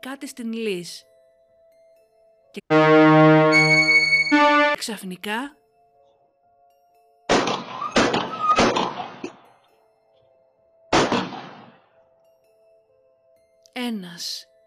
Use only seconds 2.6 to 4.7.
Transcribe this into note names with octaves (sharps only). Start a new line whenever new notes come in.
D#3
C#7
D4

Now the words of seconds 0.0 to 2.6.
κάτι στην Λίζ. Και